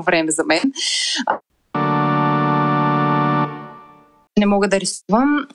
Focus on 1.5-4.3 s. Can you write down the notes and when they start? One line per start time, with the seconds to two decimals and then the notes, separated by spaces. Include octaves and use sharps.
1.75 D3 F#3 A3 A#3 D4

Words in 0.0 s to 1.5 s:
време за мен. А,